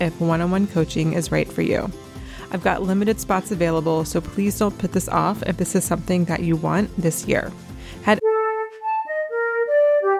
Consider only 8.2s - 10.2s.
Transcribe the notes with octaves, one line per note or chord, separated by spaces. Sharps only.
A4
A5
D#5
A#4
D5
G4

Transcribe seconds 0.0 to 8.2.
if one on one coaching is right for you. I've got limited spots available, so please don't put this off if this is something that you want this year. Head